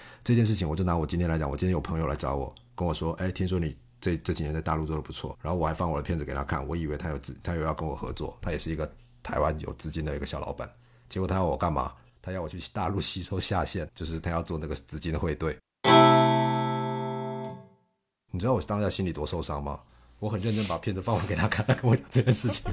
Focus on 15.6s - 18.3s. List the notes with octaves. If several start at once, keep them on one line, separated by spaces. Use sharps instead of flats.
C3 A3 E4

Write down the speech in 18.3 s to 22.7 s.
你知道我当下心里多受伤吗？我很认真把片子放我给他看，他 跟我讲这件事情，